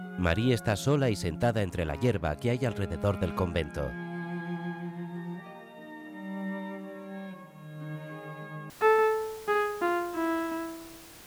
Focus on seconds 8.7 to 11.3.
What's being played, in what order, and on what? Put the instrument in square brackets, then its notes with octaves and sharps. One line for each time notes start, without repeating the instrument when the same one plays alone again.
[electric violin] A4
G#4
F4
E4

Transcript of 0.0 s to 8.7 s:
Marie está sola y sentada entre la hierba que hay alrededor del convento.